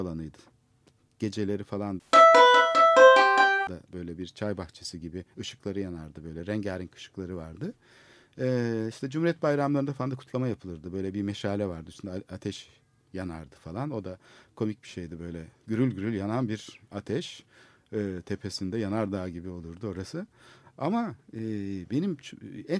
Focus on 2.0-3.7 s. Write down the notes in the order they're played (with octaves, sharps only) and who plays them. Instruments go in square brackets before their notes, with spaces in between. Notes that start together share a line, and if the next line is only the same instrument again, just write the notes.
[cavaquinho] E5
B4
E5
E5
C5
G4
G5